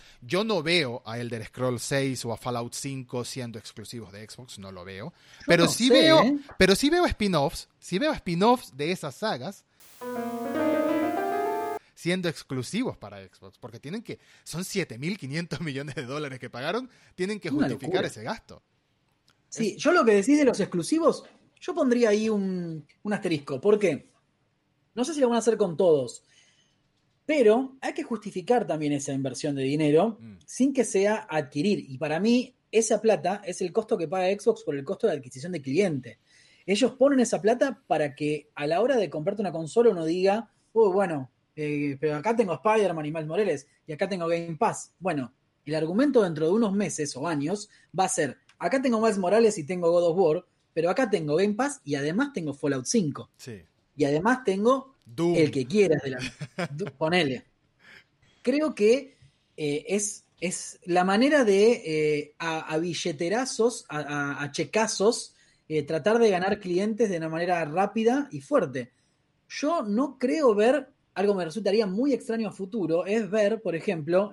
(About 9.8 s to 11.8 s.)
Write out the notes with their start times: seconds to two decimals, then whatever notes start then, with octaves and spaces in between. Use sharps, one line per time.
10.01 B3
10.16 A#3
10.45 C#4
10.55 D#4
10.59 D4
10.73 D#4
10.89 E4
11.03 F4
11.17 G4
11.32 G#4
11.46 A4
11.61 G#4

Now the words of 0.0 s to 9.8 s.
yo no veo a Elder Scrolls 6 o a Fallout 5 siendo exclusivos de Xbox, no lo veo, pero no sí sé, veo, ¿eh? pero sí veo spin-offs, sí veo spin-offs de esas sagas